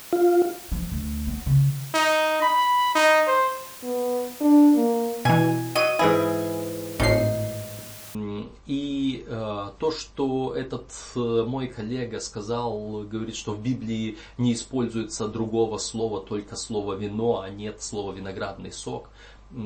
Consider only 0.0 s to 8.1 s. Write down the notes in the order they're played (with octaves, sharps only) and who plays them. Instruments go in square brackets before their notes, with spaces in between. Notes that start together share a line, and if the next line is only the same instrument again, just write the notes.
[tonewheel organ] F4
[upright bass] F3
D2
B3
C#3
[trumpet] D#4
B5
D#4
C5
[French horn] B3
D4
A#3
[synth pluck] B2 E3 [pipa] G#5
[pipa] F#3 D#5 [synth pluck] D#7
[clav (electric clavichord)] G#2 E3 E4 [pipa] G#4
[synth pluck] G#1 A2 C7 [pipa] D#4